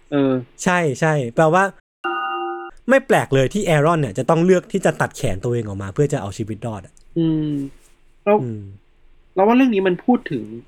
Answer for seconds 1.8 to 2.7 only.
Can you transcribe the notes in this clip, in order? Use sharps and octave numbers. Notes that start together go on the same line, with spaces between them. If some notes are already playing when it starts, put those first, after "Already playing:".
F4 G5 D#6 F6 F#6 F7